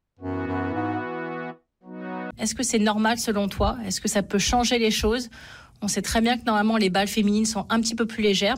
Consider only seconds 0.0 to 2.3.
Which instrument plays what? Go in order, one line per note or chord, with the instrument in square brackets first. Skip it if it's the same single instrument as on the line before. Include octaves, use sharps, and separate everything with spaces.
[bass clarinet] F#2 [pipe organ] E3 B3 F#4
[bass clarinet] F#2
G#2
[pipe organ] F#3 B3 D#4 F#4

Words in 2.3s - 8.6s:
Est-ce que c'est normal selon toi? Est-ce que ça peut changer les choses? On sait très bien que normalement les balles féminines sont un petit peu plus légères,